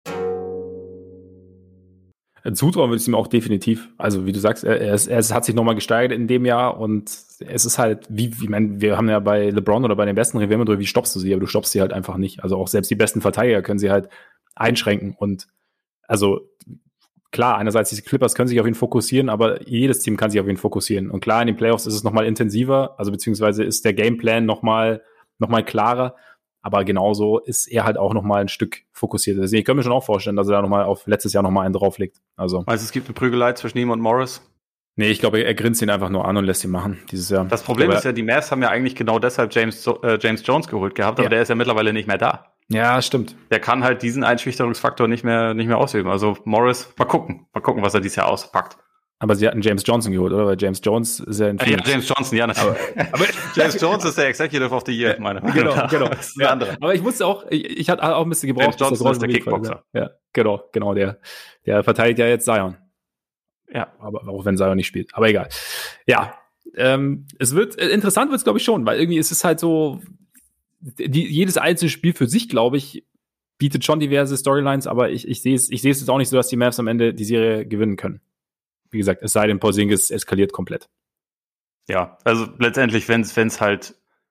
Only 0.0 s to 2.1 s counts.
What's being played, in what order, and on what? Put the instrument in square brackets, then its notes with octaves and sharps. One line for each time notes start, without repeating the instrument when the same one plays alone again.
[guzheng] F#2 F#3 G#3 C4 C#4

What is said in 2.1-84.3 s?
Äh, zutrauen würde ich ihm auch definitiv. Also wie du sagst, er, er, er hat sich nochmal gesteigert in dem Jahr und es ist halt, wie, wie mein, wir haben ja bei LeBron oder bei den besten drüber, wie stoppst du sie, aber du stoppst sie halt einfach nicht. Also auch selbst die besten Verteidiger können sie halt einschränken und also klar, einerseits diese Clippers können sich auf ihn fokussieren, aber jedes Team kann sich auf ihn fokussieren. Und klar, in den Playoffs ist es nochmal intensiver, also beziehungsweise ist der Gameplan nochmal noch mal klarer. Aber genauso ist er halt auch nochmal ein Stück fokussiert. Deswegen, ich könnte mir schon auch vorstellen, dass er da nochmal auf letztes Jahr nochmal einen drauflegt. Also. Also es gibt eine Prügelei zwischen ihm und Morris? Nee, ich glaube, er grinst ihn einfach nur an und lässt ihn machen dieses Jahr. Das Problem glaube, ist ja, die Mavs haben ja eigentlich genau deshalb James, äh, James Jones geholt gehabt, aber ja. der ist ja mittlerweile nicht mehr da. Ja, stimmt. Der kann halt diesen Einschüchterungsfaktor nicht mehr, nicht mehr ausüben. Also Morris, mal gucken, mal gucken, was er dieses Jahr auspackt. Aber sie hatten James Johnson geholt, oder? Weil James Jones ist ja ein Ja, James Johnson, ja, natürlich. Aber, aber James Jones ist der Executive of the Year, meine Genau, genau. Das ist ja. andere. Aber ich wusste auch, ich, ich hatte auch ein bisschen gebraucht. James Johnson ist der Kickboxer. Ja, genau, genau, der, der verteidigt ja jetzt Zion. Ja, aber auch wenn Zion nicht spielt. Aber egal. Ja, ähm, es wird, äh, interessant wird es, glaube ich, schon, weil irgendwie ist es halt so, die, jedes einzelne Spiel für sich, glaube ich, bietet schon diverse Storylines, aber ich, ich sehe es, ich jetzt auch nicht so, dass die Mavs am Ende die Serie gewinnen können. Wie gesagt, es sei denn, Porzingis eskaliert komplett. Ja, also letztendlich, wenn es halt,